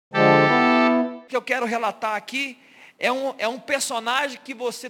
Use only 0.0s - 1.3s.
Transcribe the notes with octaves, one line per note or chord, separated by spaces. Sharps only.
D3 F3 G#3 G4 A4
B3 E4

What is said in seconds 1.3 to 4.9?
que eu quero relatar aqui, é um, é um personagem que você